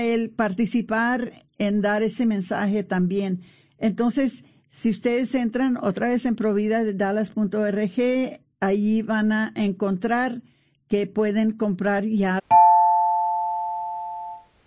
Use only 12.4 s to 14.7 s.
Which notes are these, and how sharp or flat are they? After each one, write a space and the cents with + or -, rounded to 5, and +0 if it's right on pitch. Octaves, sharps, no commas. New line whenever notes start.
F5 +5 A5 +0